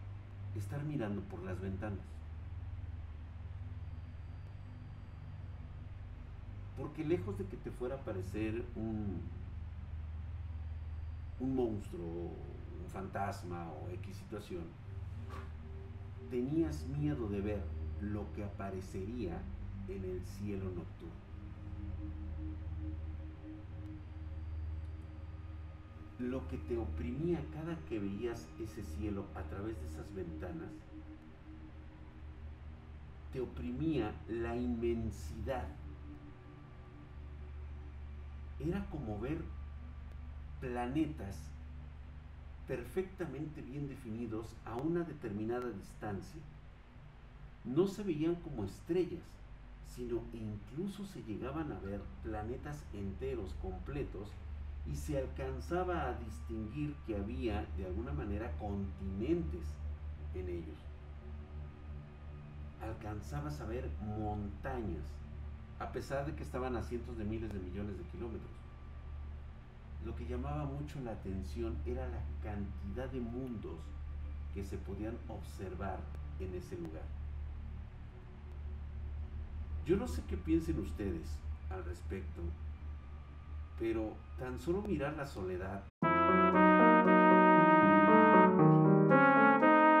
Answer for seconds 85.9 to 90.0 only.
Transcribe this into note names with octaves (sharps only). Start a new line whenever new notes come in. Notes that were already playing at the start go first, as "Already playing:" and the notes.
F2 E4
F#3
F#3 D#4
A#3
F#3 D#4
F#3
E3
G2
A3
F#3
D#3
G3
C4 C#4
A3
C4 D#4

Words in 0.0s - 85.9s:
estar mirando por las ventanas. Porque lejos de que te fuera a parecer un, un monstruo, un fantasma o X situación, tenías miedo de ver lo que aparecería en el cielo nocturno. Lo que te oprimía cada que veías ese cielo a través de esas ventanas, te oprimía la inmensidad. Era como ver planetas perfectamente bien definidos a una determinada distancia. No se veían como estrellas, sino incluso se llegaban a ver planetas enteros, completos, y se alcanzaba a distinguir que había de alguna manera continentes en ellos. Alcanzabas a ver montañas, a pesar de que estaban a cientos de miles de millones de kilómetros. Lo que llamaba mucho la atención era la cantidad de mundos que se podían observar en ese lugar. Yo no sé qué piensen ustedes al respecto, pero tan solo mirar la soledad